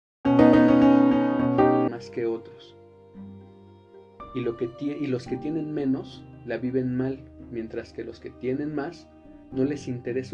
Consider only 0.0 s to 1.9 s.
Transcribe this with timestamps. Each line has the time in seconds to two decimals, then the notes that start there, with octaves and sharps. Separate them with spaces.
0.25 B2 C#4
0.39 B3 D#4
0.53 B3 D#4
0.68 C#4
0.82 C#4
1.11 C#4
1.39 B2 C#4
1.58 D#4 G4